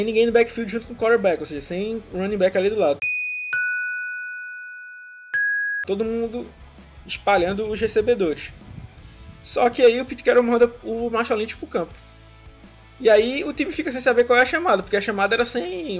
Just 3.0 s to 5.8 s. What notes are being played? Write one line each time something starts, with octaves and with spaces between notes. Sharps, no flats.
D#7
F#6
G#6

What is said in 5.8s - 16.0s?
Todo mundo espalhando os recebedores. Só que aí o Pete Carroll manda o Marshall Lynch pro campo. E aí o time fica sem saber qual é a chamada, porque a chamada era sem